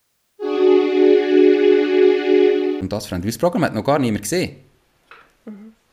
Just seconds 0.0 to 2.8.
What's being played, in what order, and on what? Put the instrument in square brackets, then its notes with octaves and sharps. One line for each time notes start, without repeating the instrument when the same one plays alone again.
[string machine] D4 F#4 G#4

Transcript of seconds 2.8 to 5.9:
und das verändern. Weil das Programm hat noch gar niemand gesehen. Mhm.